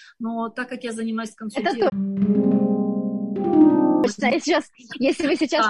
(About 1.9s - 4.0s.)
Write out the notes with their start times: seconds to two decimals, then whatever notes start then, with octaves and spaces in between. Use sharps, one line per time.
1.92 G3
2.17 G3
2.22 G#3
2.35 C4
2.44 A#3
2.51 G#3
3.36 G4
3.44 F4
3.53 D#4
3.61 D4
3.70 C4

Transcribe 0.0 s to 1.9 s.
но так как я занимаюсь консультированием...